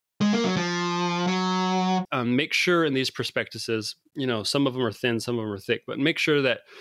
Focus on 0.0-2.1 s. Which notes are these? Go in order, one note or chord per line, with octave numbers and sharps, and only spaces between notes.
G#3
A#3
F#3
F3
F#3